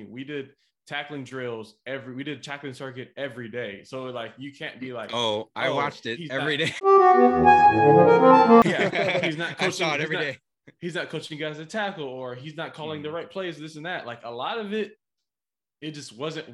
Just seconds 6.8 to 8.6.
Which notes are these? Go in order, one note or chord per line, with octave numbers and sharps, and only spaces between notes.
G4
F#4
B3
E2
G#5
A2
D3
F3
A#4
C4
A5
A#3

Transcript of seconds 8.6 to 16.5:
yeah, he's not I saw coaching- it he's every not- day. he's not coaching guys to tackle or he's not calling the Mhm. right plays. This and that. Like a lot of it, it just wasn't.